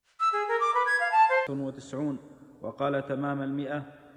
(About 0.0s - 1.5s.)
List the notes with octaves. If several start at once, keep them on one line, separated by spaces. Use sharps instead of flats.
E6
G#4
A#4
D6
B4
G#6
F5
A5
C5